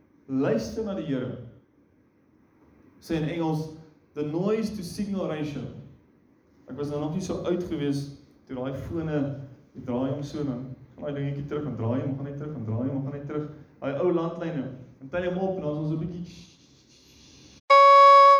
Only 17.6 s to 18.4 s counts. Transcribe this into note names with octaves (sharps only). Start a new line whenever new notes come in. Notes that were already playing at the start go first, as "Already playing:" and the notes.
C#5